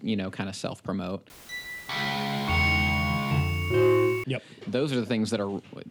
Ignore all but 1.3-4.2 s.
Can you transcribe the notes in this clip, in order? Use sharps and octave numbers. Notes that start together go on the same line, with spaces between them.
B6
C#2
E2 D#3 C#6 C#7 F7
F2 D3 E7
A2 F#4 C5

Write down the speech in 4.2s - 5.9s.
Yep. Those are the things that are